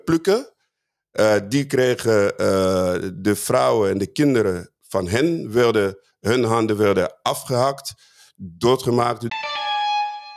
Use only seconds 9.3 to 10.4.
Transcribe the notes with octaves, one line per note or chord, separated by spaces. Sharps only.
A5
D5
G#5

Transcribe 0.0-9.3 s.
plukken, uh, die kregen uh, de vrouwen en de kinderen van hen, werden, hun handen werden afgehakt, doodgemaakt.